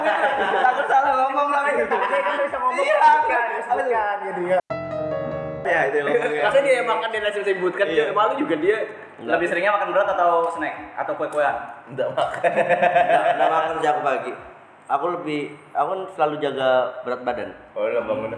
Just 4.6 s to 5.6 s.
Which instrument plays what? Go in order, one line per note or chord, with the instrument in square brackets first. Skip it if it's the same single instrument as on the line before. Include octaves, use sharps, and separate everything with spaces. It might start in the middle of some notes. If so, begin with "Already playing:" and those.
[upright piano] F1 E5
D#5
D#3
C#5
D#2
C#5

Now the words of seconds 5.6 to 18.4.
Ya itu ngomongnya. Masa dia makan dia langsung sebutkan Iya. dia malu juga dia. Lebih seringnya makan berat atau snack atau kue-kuean? Enggak makan. Nggak nggak makan sejak aku pagi. Aku lebih, aku kan selalu jaga berat badan. Oh, lo bangun